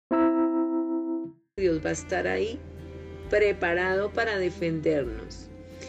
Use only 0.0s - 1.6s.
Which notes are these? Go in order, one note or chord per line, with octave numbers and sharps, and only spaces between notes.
C4 E4 A#5 E6